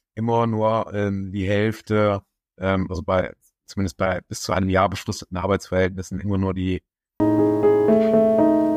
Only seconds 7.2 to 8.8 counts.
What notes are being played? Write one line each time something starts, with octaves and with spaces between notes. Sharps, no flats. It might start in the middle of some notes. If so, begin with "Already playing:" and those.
Already playing: A2 D#4 G#4
G#4
G#4
A3
A3
D#4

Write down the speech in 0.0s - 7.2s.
immer nur ähm, die Hälfte, ähm, also bei zumindest bei bis zu einem Jahr befristeten Arbeitsverhältnissen immer nur die